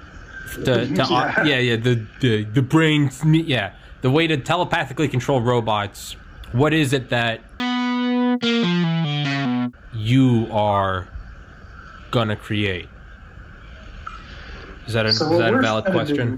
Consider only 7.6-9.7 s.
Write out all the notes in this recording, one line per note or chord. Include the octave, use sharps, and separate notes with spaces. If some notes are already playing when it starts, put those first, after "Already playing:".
Already playing: B3
A#3
F3
E3
D3
C#3
B2